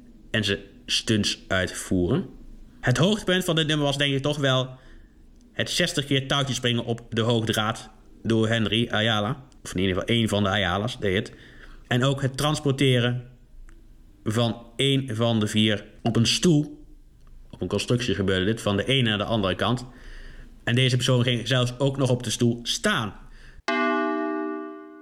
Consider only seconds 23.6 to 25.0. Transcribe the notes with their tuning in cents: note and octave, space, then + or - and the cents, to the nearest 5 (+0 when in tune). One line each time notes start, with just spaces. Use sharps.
B3 +10 D#4 +0 G4 +0